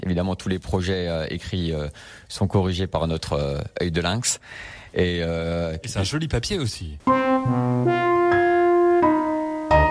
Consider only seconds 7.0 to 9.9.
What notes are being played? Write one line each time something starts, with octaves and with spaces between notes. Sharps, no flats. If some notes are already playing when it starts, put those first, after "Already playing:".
C4 C6
B2
F4
G#6
D#4 B5
D2 D#5 A#5